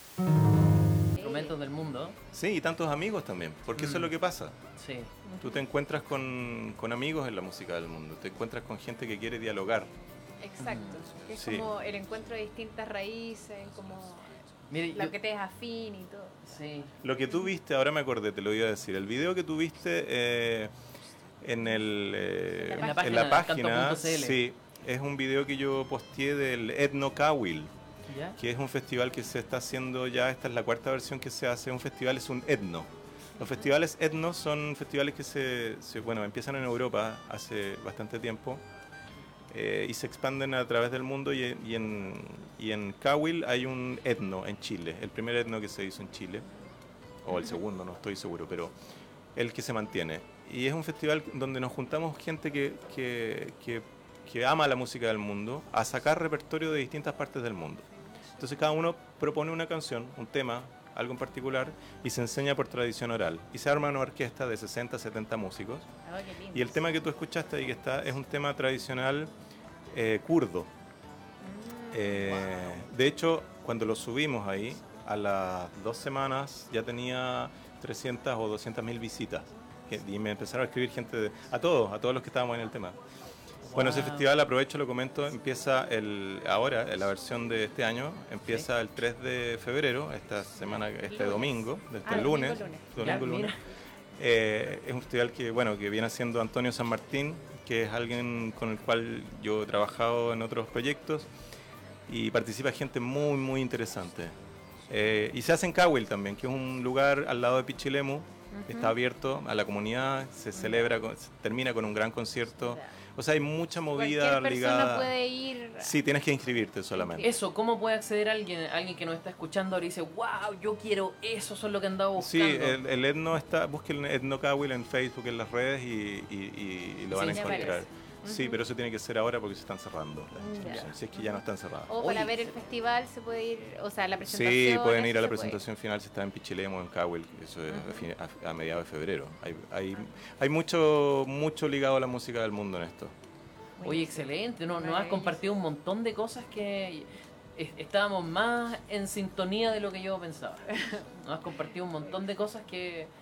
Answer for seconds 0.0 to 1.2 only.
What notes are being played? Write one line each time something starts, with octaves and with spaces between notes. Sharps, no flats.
F#3
D#3
A2
G#2
F2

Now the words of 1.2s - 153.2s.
instrumentos del mundo. Sí, y tantos amigos también, porque eso es Mm. lo que pasa. Sí. Tú te encuentras con, con amigos en la música del mundo, te encuentras con gente que quiere dialogar. Exacto. que es Sí. como el encuentro de distintas raíces, como Mire, lo yo- que te es afín y todo. sí. Lo que tú viste, ahora me acordé, te lo iba a decir, el video que tú viste eh, en, el, eh, En la página en la página, sí, es un video que yo posteé del Etno Kawil. ¿Ya? que es un festival que se está haciendo ya, esta es la cuarta versión que se hace, un festival es un etno. Los festivales etno son festivales que se, se- bueno, empiezan en Europa hace bastante tiempo eh, y se expanden a través del mundo y, y en, y en Kawil hay un etno en Chile, el primer etno que se hizo en Chile, o el segundo, no estoy seguro, pero el que se mantiene. Y es un festival donde nos juntamos gente que, que, que, que ama la música del mundo a sacar repertorio de distintas partes del mundo. Entonces cada uno propone una canción, un tema, algo en particular, y se enseña por tradición oral. Y se arma una orquesta de 60, 70 músicos. Lindo. Y el tema que tú escuchaste ahí que está es un tema tradicional eh, kurdo. Mm, Eh, De hecho, cuando lo subimos ahí, a las dos semanas ya tenía 300 o 200 mil visitas. Y me empezaron a escribir gente, de- a todos, a todos los que estábamos en el tema. Bueno, ese festival, aprovecho, lo comento, empieza el ahora, la versión de este año, empieza el 3 de febrero, esta semana, este lunes. domingo, este Ah, domingo, lunes, lunes. domingo, Ya, lunes. Eh, es un festival que, bueno, que viene haciendo Antonio San Martín, que es alguien con el cual yo he trabajado en otros proyectos y participa gente muy, muy interesante. Eh, y se hace en Cahuil también, que es un lugar al lado de Pichilemu, está abierto a la comunidad, se celebra, con- se termina con un gran concierto. O sea, hay mucha movida ligada. puede ir. Sí, tienes que inscribirte solamente. Eso, ¿cómo puede acceder alguien, alguien que nos está escuchando ahora y dice, wow, yo quiero eso, eso es lo que andaba Sí, buscando? el, el Etno está, busquen Etno Cahuil en Facebook, en las redes y, y- y lo van a Sí, encontrar. Sí, pero eso tiene que ser ahora porque se están cerrando las inscripciones, si es que ya no están cerradas. O para Oye, ver el festival se puede ir, o sea, la presentación. Sí, pueden ir a la se presentación final si está en Pichilemo, en Cahuil, eso es a fin- a, a mediados de febrero. Hay, hay, hay mucho, mucho ligado a la música del mundo en esto. Oye, excelente, no, nos has compartido un montón de cosas que es- estábamos más en sintonía de lo que yo pensaba. Nos has compartido un montón de cosas que,